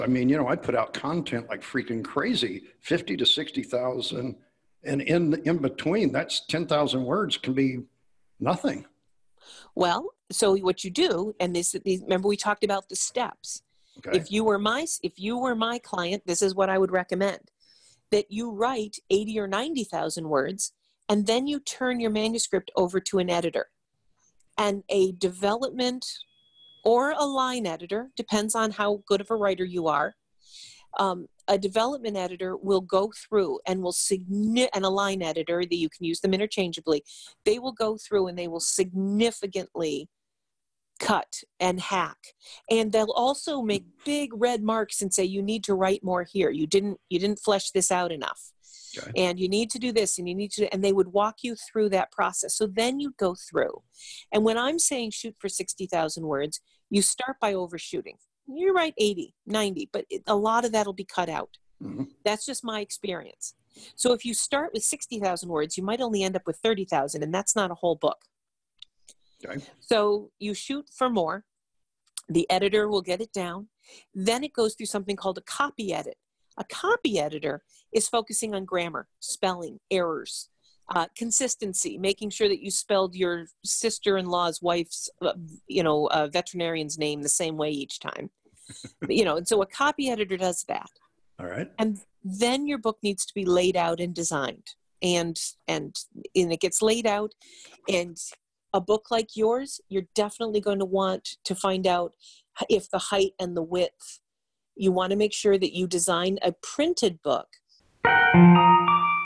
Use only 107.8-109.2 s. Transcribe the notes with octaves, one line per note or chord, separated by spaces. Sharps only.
A#4 F#5 G5
F3
A#5 D#6
D6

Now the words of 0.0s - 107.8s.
I mean, you know, I put out content like freaking crazy, fifty to sixty thousand, and in in between, that's ten thousand words can be nothing. Well, so what you do, and this, these, remember we talked about the steps. Okay. If you were my if you were my client, this is what I would recommend: that you write 80 or 90,000 words, and then you turn your manuscript over to an editor, and a development or a line editor depends on how good of a writer you are. Um, a development editor will go through and will signi- and a line editor that you can use them interchangeably. They will go through and they will significantly cut and hack. And they'll also make big red marks and say you need to write more here. You didn't you didn't flesh this out enough. Okay. and you need to do this and you need to and they would walk you through that process. So then you go through. And when i'm saying shoot for 60000 words you start by overshooting. You write 80 90 but it, a lot of that'll be cut out. Mhm. that's just my experience. So if you start with 60000 words you might only end up with 30000 and that's not a whole book Okay. so you shoot for more. The editor will get it down. Then it goes through something called a copy edit. A copy editor is focusing on grammar, spelling, errors, uh, consistency, making sure that you spelled your sister-in-law's wife's, uh, you know, uh, veterinarian's name the same way each time. you know, and so a copy editor does that All right. and then your book needs to be laid out and designed and and and it gets laid out and a book like yours you're definitely going to want to find out if the height and the width. You want to make sure that you design a printed book